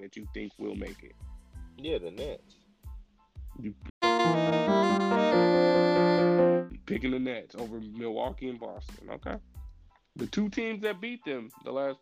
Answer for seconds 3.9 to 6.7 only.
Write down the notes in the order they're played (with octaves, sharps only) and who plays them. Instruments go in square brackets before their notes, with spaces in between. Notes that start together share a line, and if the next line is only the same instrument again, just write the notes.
[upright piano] A#3 [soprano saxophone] F4
[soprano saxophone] F4
[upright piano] E3
[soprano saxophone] D#4
[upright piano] A#3
[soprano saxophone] D#4
[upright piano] G3 [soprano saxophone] E4
[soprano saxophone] F4
[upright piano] G3
[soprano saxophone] F4
[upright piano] A#3
[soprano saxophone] D#4
[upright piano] F3 [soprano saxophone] D4
[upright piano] C4
F3
F3
F3
C4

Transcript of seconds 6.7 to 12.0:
picking the Nets over Milwaukee and Boston. Okay. The two teams that beat them the last